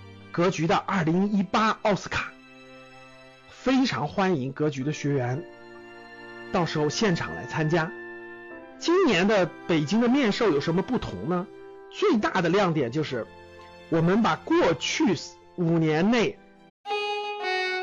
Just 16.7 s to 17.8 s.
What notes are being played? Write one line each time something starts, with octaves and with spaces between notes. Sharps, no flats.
G#4
F#4